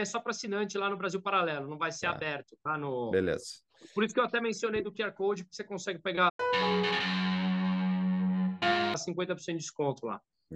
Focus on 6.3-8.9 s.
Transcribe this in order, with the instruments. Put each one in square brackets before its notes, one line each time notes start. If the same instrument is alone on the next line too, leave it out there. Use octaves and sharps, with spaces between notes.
[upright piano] B4
[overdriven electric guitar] F#2
[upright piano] G#4
[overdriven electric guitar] F#2
F2
F#2
[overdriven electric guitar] G#2 [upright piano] F4